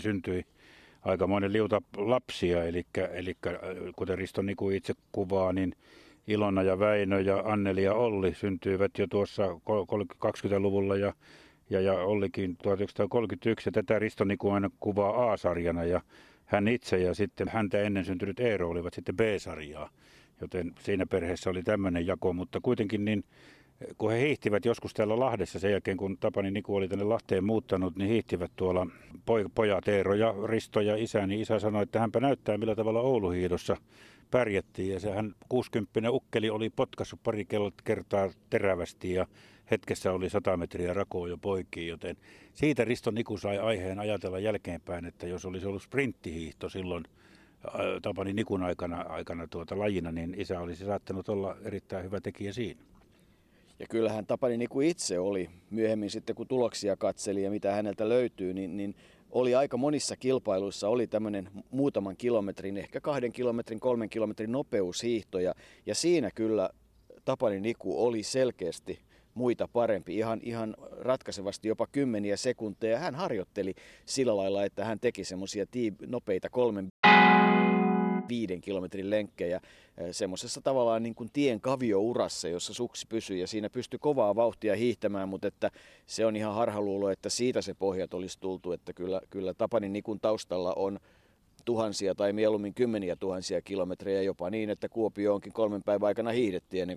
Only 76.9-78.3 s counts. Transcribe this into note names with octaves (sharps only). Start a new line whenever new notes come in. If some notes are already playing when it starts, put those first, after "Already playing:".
F#3 G#3 B3 G#4 B4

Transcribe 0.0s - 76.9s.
Syntyi aikamoinen liuta lapsia, eli, eli kuten Risto Niku itse kuvaa, niin Ilona ja Väinö ja Anneli ja Olli syntyivät jo tuossa 20-luvulla ja, ja, ja Ollikin 1931. Ja tätä Risto Niku aina kuvaa A-sarjana ja hän itse ja sitten häntä ennen syntynyt Eero olivat sitten B-sarjaa. Joten siinä perheessä oli tämmöinen jako, mutta kuitenkin niin kun he hiihtivät joskus täällä Lahdessa sen jälkeen, kun Tapani Niku oli tänne Lahteen muuttanut, niin hiihtivät tuolla pojat Eero ja Risto ja isä, niin isä sanoi, että hänpä näyttää millä tavalla Ouluhiidossa pärjättiin. Ja se hän 60 ukkeli oli potkassut pari kertaa terävästi ja hetkessä oli 100 metriä rakoa jo poikiin, joten siitä Risto Niku sai aiheen ajatella jälkeenpäin, että jos olisi ollut sprinttihiihto silloin Tapani Nikun aikana, aikana tuota lajina, niin isä olisi saattanut olla erittäin hyvä tekijä siinä. Ja kyllähän Tapani niin kuin itse oli myöhemmin sitten, kun tuloksia katseli ja mitä häneltä löytyy, niin, niin oli aika monissa kilpailuissa oli tämmöinen muutaman kilometrin, ehkä kahden kilometrin, kolmen kilometrin nopeushiihto. Ja, ja siinä kyllä Tapani Niku oli selkeästi muita parempi, ihan, ihan ratkaisevasti jopa kymmeniä sekunteja. Hän harjoitteli sillä lailla, että hän teki semmoisia nopeita kolmen